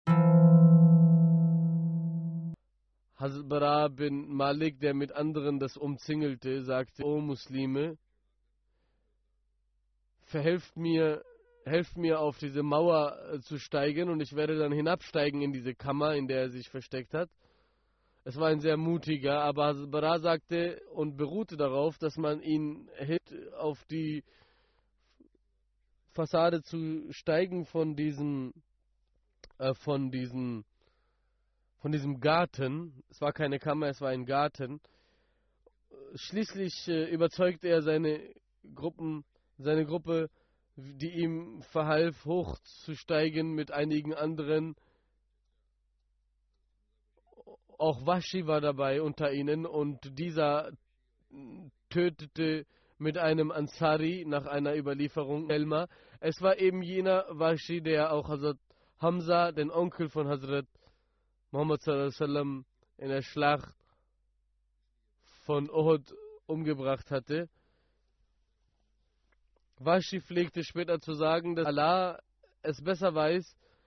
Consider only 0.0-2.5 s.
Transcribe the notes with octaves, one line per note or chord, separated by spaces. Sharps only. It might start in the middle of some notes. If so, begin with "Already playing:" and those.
E3 F3